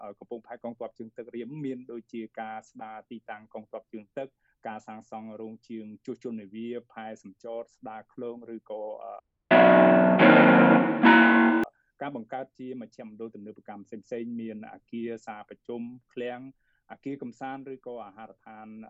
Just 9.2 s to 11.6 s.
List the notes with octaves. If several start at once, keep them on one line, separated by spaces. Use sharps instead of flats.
B1 E2 B2 F#3 E5
D#3 E3 F#3 A#3 C4 C#4
A#3 E4 A#5